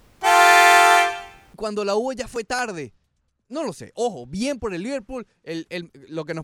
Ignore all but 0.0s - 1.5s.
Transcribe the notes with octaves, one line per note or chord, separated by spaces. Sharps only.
F4 G4 A4